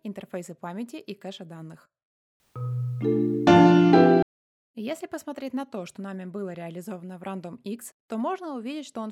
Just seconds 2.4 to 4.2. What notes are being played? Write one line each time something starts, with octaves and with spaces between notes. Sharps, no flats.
B2
A3 D4 F4 A4
F3 D4 F4
C4 E4 F4 G4 B4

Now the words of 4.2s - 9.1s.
Если посмотреть на то, что нами было реализовано в Random X, то можно увидеть, что он